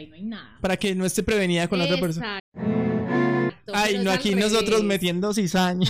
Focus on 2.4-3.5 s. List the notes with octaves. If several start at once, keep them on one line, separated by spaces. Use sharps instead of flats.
F2 G#2 B2 A3
C#3 F#3 A3 B3 F4